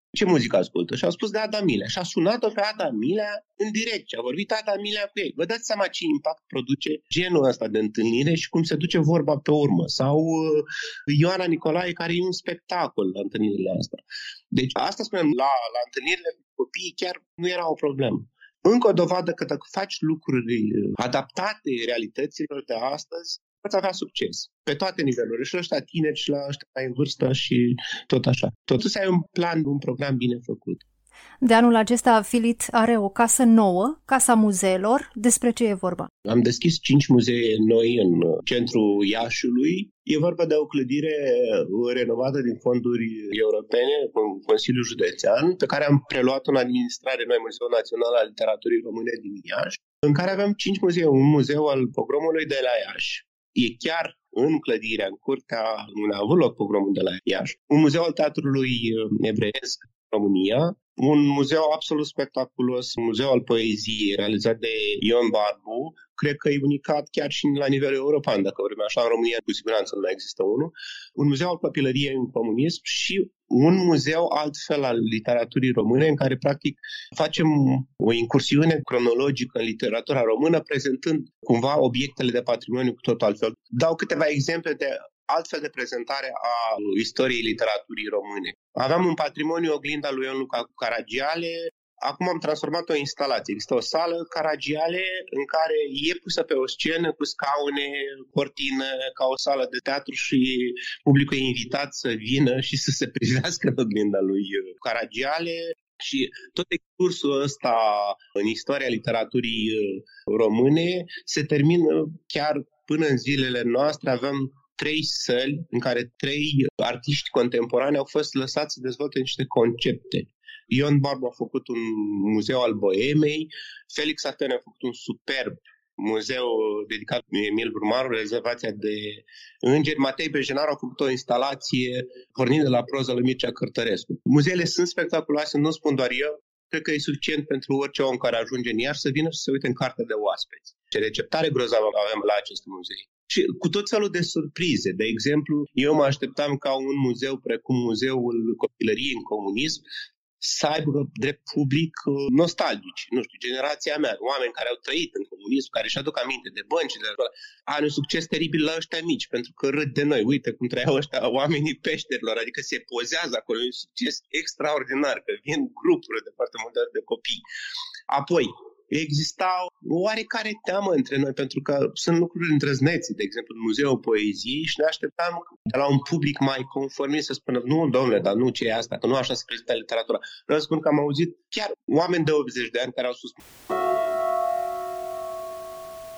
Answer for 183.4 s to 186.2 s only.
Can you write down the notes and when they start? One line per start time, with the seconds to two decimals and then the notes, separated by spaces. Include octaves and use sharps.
183.70 F#4 E5 F5